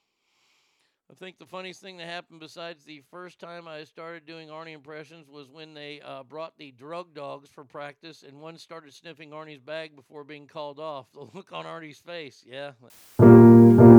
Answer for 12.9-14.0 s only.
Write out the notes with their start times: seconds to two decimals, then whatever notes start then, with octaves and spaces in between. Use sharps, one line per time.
13.19 A#2 G3 A#3
13.78 A#2 G3 A#3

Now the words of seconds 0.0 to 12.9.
I think the funniest thing that happened besides the first time I started doing Arnie impressions was when they uh, brought the drug dogs for practice and one started sniffing Arnie's bag before being called off. The look on Arnie's face, yeah,